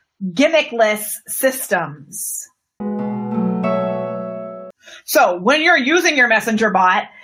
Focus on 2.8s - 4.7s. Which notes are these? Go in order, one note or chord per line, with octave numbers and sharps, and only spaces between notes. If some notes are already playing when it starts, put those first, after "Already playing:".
Already playing: G#3 B3 F#4 B4 D#5
B2
F#3 A3
B2 C#5 E5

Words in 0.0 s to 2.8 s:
gimmickless systems.